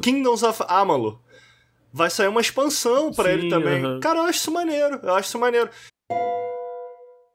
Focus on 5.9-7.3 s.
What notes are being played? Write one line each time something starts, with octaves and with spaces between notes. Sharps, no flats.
B4 F5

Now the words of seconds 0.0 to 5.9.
Kingdoms of Amalur. Vai sair uma expansão para ele também. Uh -huh. Cara, eu acho isso maneiro. Eu acho isso maneiro.